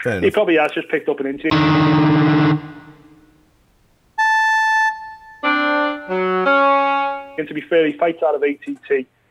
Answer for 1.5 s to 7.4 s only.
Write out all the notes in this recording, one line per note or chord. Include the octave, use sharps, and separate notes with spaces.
D3 D#3
A5
C4 D4
F#3
C#4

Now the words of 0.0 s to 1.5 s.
Fair He enough. probably has just picked up an injury.